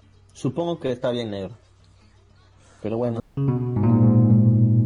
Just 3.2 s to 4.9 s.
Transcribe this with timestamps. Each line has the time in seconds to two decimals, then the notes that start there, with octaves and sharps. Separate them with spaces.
3.37 C#3
3.48 B2
3.76 G#2
3.83 A#2
3.90 G#2
4.02 G#2
4.30 G#2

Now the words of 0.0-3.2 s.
supongo que está bien negro. Pero bueno,